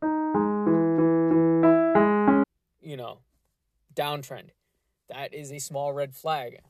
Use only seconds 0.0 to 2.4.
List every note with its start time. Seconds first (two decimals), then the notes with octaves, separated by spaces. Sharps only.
0.02 D#4
0.34 G#3
0.66 E3
0.98 E3
1.31 E3
1.63 E4
1.95 G#3
2.28 C#4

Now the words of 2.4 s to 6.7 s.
you know, downtrend. That is a small red flag.